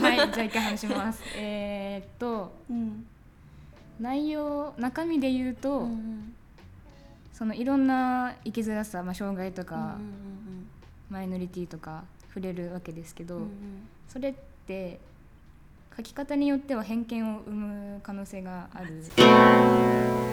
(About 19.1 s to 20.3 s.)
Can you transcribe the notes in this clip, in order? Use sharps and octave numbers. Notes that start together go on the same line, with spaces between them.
B2 F#3 A3 C4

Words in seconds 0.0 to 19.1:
あはいじゃあ一回話します。えーっとうん。内容中身で言うと、うんうん。そのいろんな生きづらさ、まあ、障害とうんか、うん。マイノリティとか触れるわけですけど、うんうん。それって書き方によっては偏見を生む可能性がある。